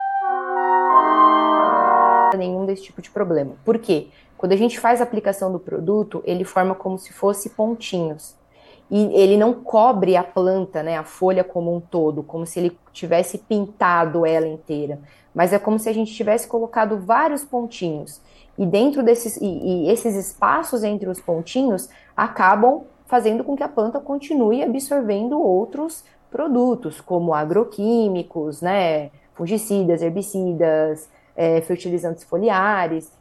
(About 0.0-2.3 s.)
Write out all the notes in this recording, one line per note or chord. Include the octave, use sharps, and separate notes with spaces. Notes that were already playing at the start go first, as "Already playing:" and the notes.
Already playing: G5
C4 F#4
A#5
A3 D#4 G4 C6
G3 A#3 F#4
A#5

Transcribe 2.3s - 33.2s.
a nenhum desse tipo de problema. Por quê? Quando a gente faz a aplicação do produto, ele forma como se fosse pontinhos. E ele não cobre a planta, né, a folha como um todo, como se ele tivesse pintado ela inteira. Mas é como se a gente tivesse colocado vários pontinhos. E dentro desses e, e esses espaços entre os pontinhos acabam fazendo com que a planta continue absorvendo outros produtos, como agroquímicos, né, fungicidas, herbicidas, é, fertilizantes foliares.